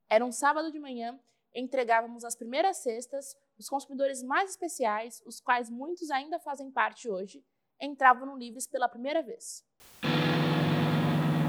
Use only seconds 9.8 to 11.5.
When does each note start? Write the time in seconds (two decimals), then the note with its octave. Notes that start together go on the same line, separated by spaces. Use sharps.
10.04 D3 D#3 F3 B3